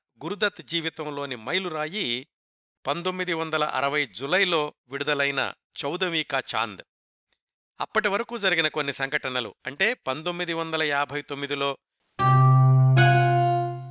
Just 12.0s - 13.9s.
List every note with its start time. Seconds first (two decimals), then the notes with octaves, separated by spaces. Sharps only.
12.19 C3 G4
12.97 F4 F#5 G#5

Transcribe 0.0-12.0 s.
గురుదత్ జీవితంలోని మైలురాయి పంతొమ్మిది వందల అరవై జులైలో విడుదలైన చౌదవీ కా చాంద్. అప్పటి వరకు జరిగిన కొన్ని సంఘటనలు అంటే పంతొమ్మిది వందల యాభై తొమ్మిదిలో